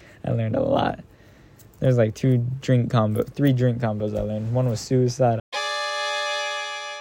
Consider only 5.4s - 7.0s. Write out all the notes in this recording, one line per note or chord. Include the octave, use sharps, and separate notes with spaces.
G#4 D5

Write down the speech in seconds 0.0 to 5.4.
I learned a lot. There's like two drink combo, three drink combos I learned. One was suicide.